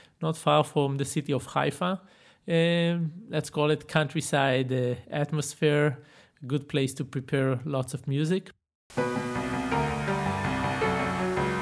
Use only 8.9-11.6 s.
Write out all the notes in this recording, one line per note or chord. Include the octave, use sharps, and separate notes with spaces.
B2 B4
B2
C2
C2
D2 A#4
D2
G3
G2
C2
C2
F#2 A4
F#2
F#3
C#2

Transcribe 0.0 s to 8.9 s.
not far from the city of Haifa. Um, let's call it countryside uh, atmosphere, good place to prepare lots of music.